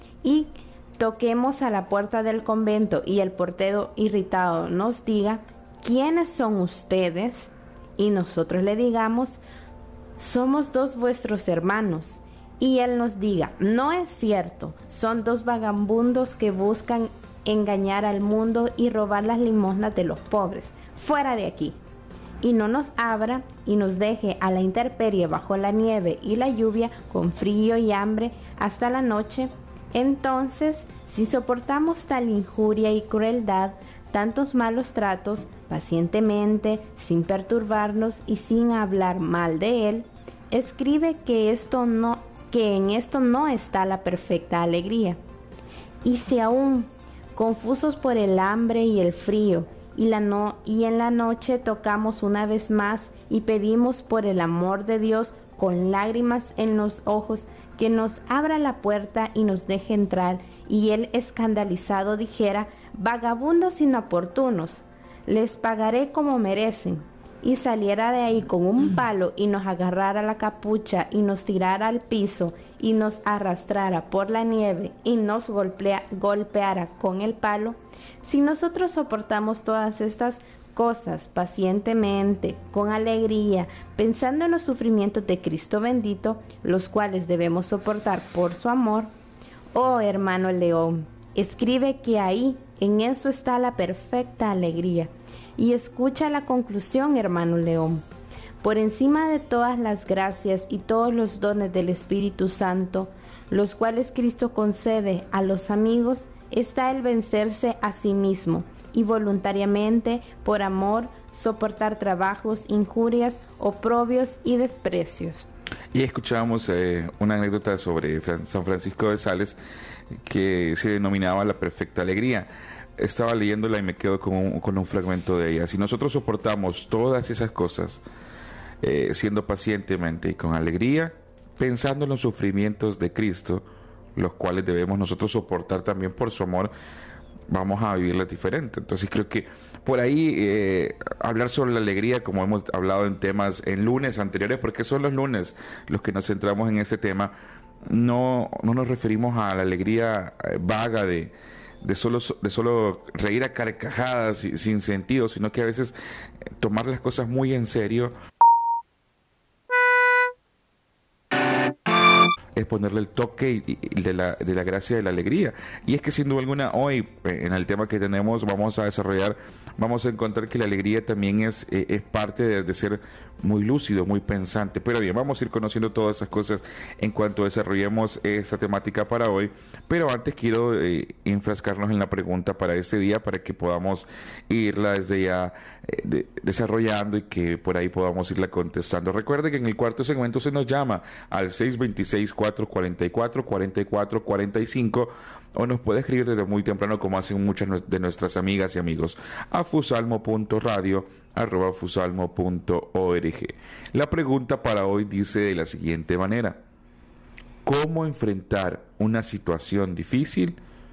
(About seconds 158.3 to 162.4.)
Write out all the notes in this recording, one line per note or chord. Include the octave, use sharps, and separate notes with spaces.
A#5
B4
C3 D4 F#4
F3 A3 D6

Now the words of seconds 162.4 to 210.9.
es ponerle el toque de, la, de la gracia de la alegría. Y es que sin duda alguna hoy, eh, en el tema que tenemos, vamos a desarrollar, vamos a encontrar que la alegría también es, eh, es parte de, ser muy lúcido, muy pensante. Pero bien, vamos a ir conociendo todas esas cosas en cuanto desarrollemos esta temática para hoy. Pero antes quiero eh, enfrascarnos en la pregunta para este día, para que podamos irla desde ya desarrollando y que por ahí podamos irla contestando. Recuerde que en el cuarto segmento se nos llama al 626 44 44 45 o nos puede escribir desde muy temprano como hacen muchas de nuestras amigas y amigos a fusalmo.radio arroba fusalmo.org. La pregunta para hoy dice de la siguiente manera. ¿Cómo enfrentar una situación difícil